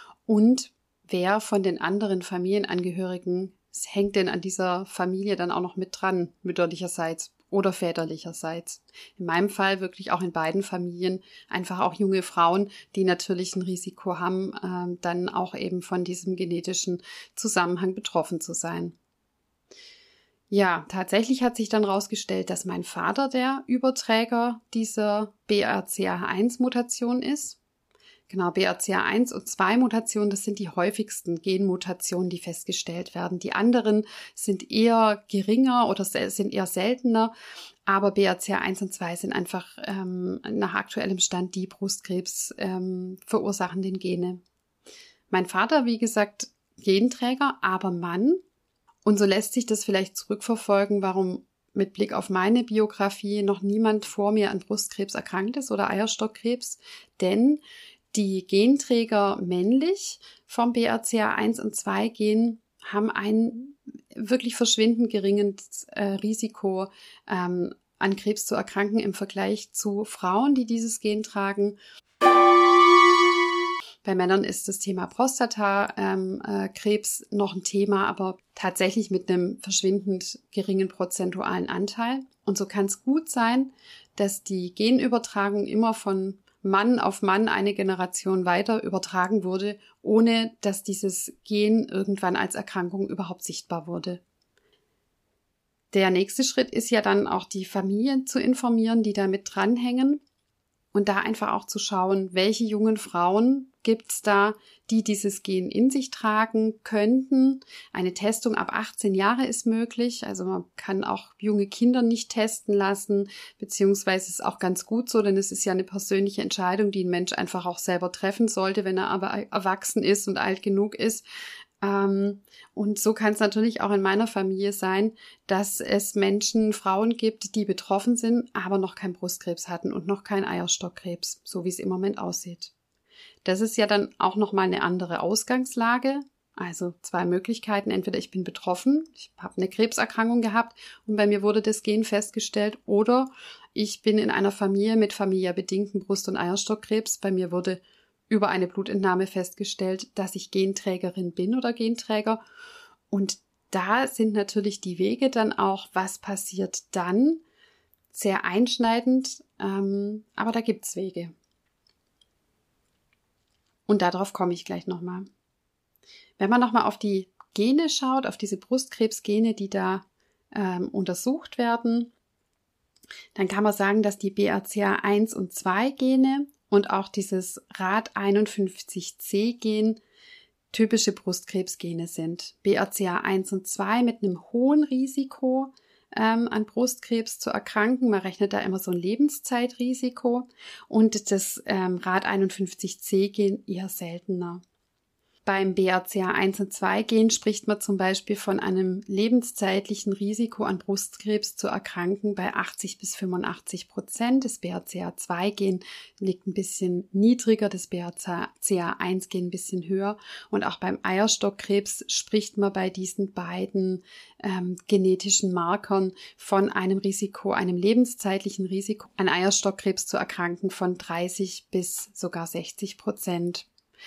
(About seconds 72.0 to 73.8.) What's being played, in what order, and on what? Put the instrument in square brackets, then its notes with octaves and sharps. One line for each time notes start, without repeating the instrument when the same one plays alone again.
[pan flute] F4 [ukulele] D5 G5 [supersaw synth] B5 C#6 [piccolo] D6